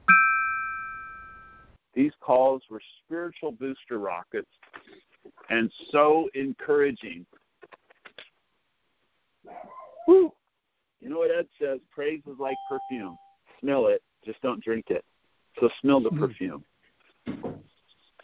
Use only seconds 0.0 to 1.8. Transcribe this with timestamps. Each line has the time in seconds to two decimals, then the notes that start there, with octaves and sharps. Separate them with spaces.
0.08 E6 G6 D7 D#7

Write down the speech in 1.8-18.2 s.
These calls were spiritual booster rockets and so encouraging. Woo! You know what Ed says? Praise is like perfume. Smell it, just don't drink it. So smell the perfume.